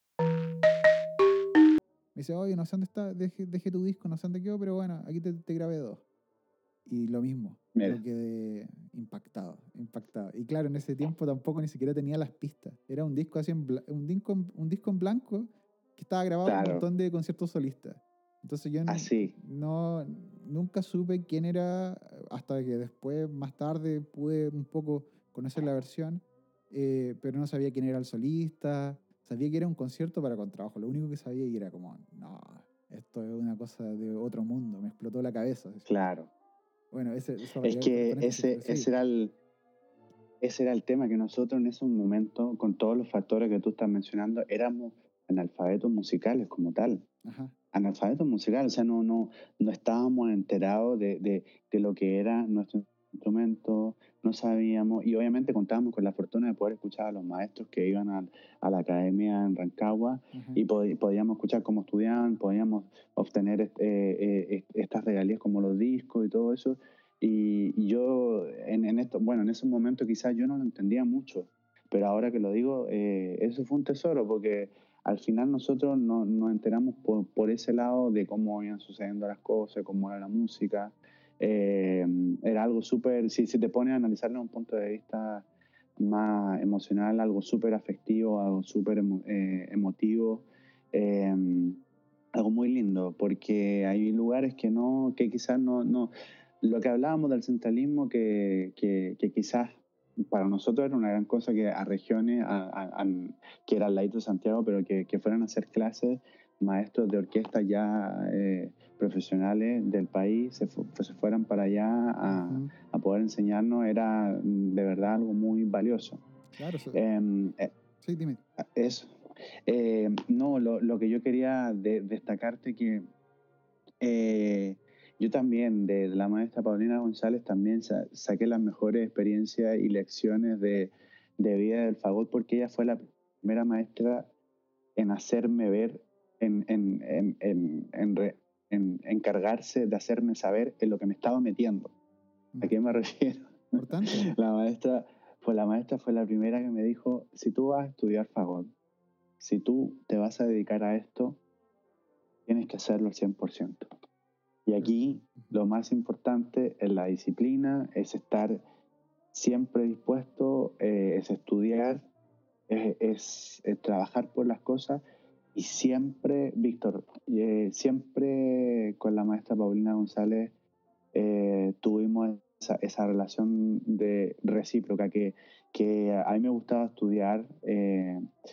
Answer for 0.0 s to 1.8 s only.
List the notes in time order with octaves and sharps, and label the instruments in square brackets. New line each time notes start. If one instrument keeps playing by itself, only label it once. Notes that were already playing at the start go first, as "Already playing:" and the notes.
[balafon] E3
D#5
D#5
G4
D#4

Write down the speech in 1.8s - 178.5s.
Me dice, oye, no sé dónde está, dejé, dejé tu disco, no sé dónde quedó, pero bueno, aquí te, te grabé dos. Y lo mismo, Mira. yo quedé impactado, impactado. Y claro, en ese tiempo tampoco ni siquiera tenía las pistas. Era un disco así en un disco, un disco en blanco que estaba grabado en un Claro. montón de conciertos solistas. Entonces yo Así. no nunca supe quién era hasta que después, más tarde, pude un poco conocer la versión, eh, pero no sabía quién era el solista. Sabía que era un concierto para contrabajo. Lo único que sabía era como, no, esto es una cosa de otro mundo. Me explotó la cabeza. Claro. Bueno, ese, Es que sí. ese, era el, ese era el tema, que nosotros en ese momento, con todos los factores que tú estás mencionando, éramos analfabetos musicales como tal. Ajá. Analfabetos musicales, o sea, no, no, no estábamos enterados de, de, de lo que era nuestro instrumento, no sabíamos, y obviamente contábamos con la fortuna de poder escuchar a los maestros que iban a, a la academia en Rancagua ajá. y pod- podíamos escuchar cómo estudiaban, podíamos obtener eh, eh, estas regalías como los discos y todo eso. Y, y yo, en, en esto, bueno, en ese momento quizás yo no lo entendía mucho, pero ahora que lo digo, eh, eso fue un tesoro porque al final nosotros no- nos enteramos por, ese lado de cómo iban sucediendo las cosas, cómo era la música. Eh, era algo súper, si, si te pones a analizarlo desde un punto de vista más emocional, algo súper afectivo, algo súper eh, emotivo, eh, algo muy lindo, porque hay lugares que no, que quizás no, no lo que hablábamos del centralismo, que, que, que quizás para nosotros era una gran cosa que a regiones, a- a- a- que era al ladito de Santiago, pero que, que fueran a hacer clases maestros de orquesta ya eh, profesionales del país, se, fu- se fueran para allá a, a poder enseñarnos, era de verdad algo muy valioso. Claro, eso- Em, eh, sí, dime. eso. Eh, no, lo, lo que yo quería de- destacarte que eh, yo también, de la maestra Paulina González, también sa- saqué las mejores experiencias y lecciones de, de vida del fagot, porque ella fue la primera maestra en hacerme ver, en, en, en, en, re- encargarse de hacerme saber en lo que me estaba metiendo. ¿A qué me refiero? Importante. La maestra fue la maestra fue la primera que me dijo, si tú vas a estudiar fagot, si tú te vas a dedicar a esto, tienes que hacerlo al 100%. Y aquí lo más importante es la disciplina, es estar siempre dispuesto, eh, es estudiar, es, trabajar por las cosas y siempre, Víctor, eh, siempre con la maestra Paulina González eh, tuvimos esa, relación de recíproca que, que a mí me gustaba estudiar, eh,